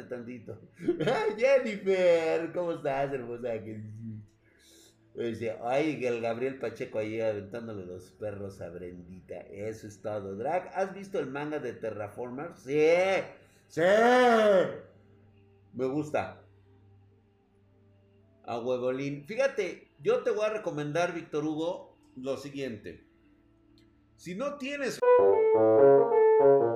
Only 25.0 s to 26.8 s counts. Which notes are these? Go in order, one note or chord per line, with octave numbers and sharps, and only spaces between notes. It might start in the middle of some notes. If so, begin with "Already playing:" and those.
B4
G2
A4
A2
C#3
A#3
A4
C#3
A#2